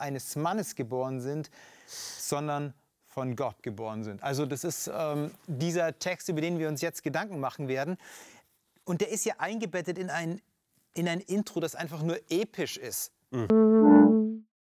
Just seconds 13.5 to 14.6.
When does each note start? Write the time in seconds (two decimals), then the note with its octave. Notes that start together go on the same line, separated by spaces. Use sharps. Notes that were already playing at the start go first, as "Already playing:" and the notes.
Already playing: A3
13.80 A#2 G3 D4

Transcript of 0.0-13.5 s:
eines Mannes geboren sind, sondern von Gott geboren sind. Also das ist ähm, dieser Text, über den wir uns jetzt Gedanken machen werden. Und der ist ja eingebettet in ein, in ein Intro, das einfach nur episch ist. Mhm.